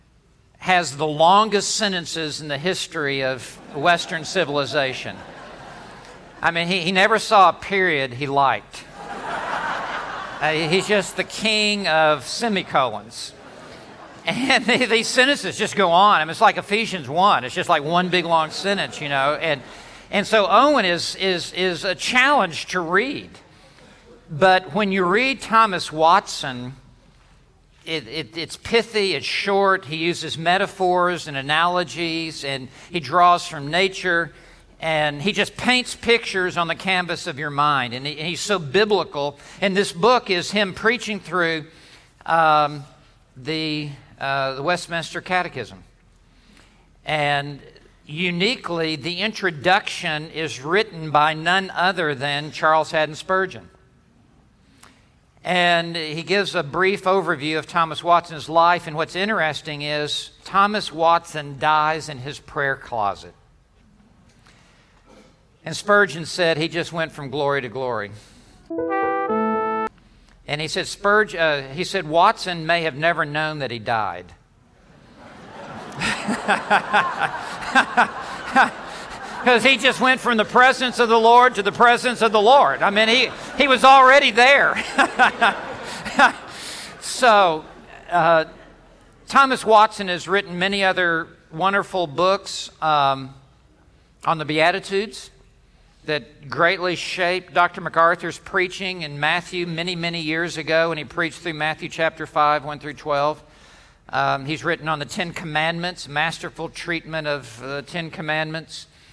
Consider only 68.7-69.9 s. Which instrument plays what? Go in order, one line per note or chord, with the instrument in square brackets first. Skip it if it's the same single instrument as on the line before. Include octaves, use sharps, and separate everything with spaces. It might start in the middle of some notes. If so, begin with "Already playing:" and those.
Already playing: [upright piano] E4
B4
[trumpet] G4
[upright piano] B4
[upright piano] A3 [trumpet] A4
[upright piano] A3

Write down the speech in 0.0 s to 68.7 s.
has the longest sentences in the history of Western civilization. I mean, he, he never saw a period he liked. Uh, he's just the king of semicolons. And these sentences just go on. I mean, it's like Ephesians 1. It's just like one big long sentence, you know. And, and so Owen is, is, is a challenge to read. But when you read Thomas Watson, it, it, it's pithy, it's short. He uses metaphors and analogies, and he draws from nature and he just paints pictures on the canvas of your mind. And, he, and he's so biblical. And this book is him preaching through um, the, uh, the Westminster Catechism. And uniquely, the introduction is written by none other than Charles Haddon Spurgeon. And he gives a brief overview of Thomas Watson's life. And what's interesting is Thomas Watson dies in his prayer closet. And Spurgeon said he just went from glory to glory.